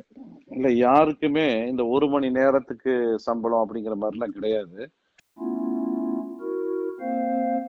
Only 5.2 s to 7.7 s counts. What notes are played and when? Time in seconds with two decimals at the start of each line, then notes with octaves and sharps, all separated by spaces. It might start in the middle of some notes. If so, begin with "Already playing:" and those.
5.39 A3 B3 C#4 E4 F4
6.40 E4 F#4 A#4
7.00 A#3 C4 C5 F5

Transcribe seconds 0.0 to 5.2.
இருக்கு இல்ல யாருக்குமே இந்த ஒரு மணி நேரத்துக்கு சம்பளம் அப்படிங்கிற மாதிரிலாம் கிடையாது.